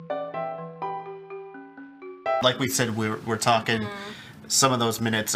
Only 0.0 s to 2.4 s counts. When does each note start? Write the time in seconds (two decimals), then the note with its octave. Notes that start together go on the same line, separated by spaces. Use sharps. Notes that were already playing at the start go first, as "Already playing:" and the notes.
Already playing: E3
0.10 C#4 D5 F#5
0.34 E3 E5 G5
0.58 E3
0.82 G4 G5 B5
1.06 G4
1.30 G4
1.54 C#4
1.77 C#4
2.02 F#4
2.26 E5 G5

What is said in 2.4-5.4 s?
like we said, we're, we're talking. Some of those minutes